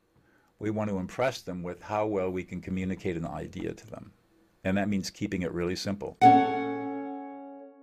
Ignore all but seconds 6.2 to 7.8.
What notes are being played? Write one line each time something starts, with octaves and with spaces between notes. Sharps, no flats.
C#4 A4 F#5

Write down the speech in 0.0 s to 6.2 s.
We want to impress them with how well we can communicate an idea to them. And that means keeping it really simple.